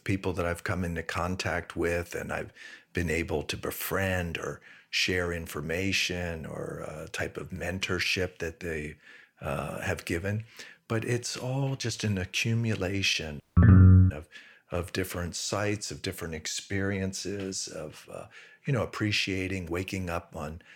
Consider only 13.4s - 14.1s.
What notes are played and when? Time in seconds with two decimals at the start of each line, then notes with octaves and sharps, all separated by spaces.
13.57 F2
13.63 A#2
13.69 F#2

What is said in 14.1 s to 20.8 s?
of of different sites, of different experiences, of uh, you know appreciating waking up on